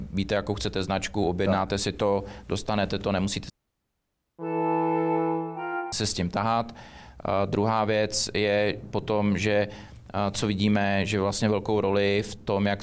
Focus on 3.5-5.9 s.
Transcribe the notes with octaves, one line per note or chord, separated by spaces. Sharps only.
E3 A4 A5
F4 G5 A#5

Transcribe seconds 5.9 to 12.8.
se s tím tahat. A druhá věc je potom, že co vidíme, že vlastně velkou roli v tom, jak